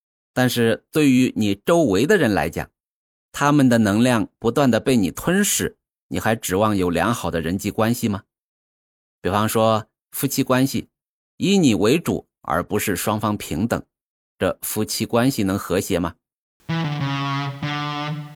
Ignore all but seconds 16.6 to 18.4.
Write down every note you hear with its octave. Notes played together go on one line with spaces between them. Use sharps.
E3
D3
C#3
D3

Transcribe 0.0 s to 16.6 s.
但是对于你周围的人来讲，他们的能量不断的被你吞噬，你还指望有良好的人际关系吗？比方说夫妻关系，以你为主而不是双方平等，这夫妻关系能和谐吗？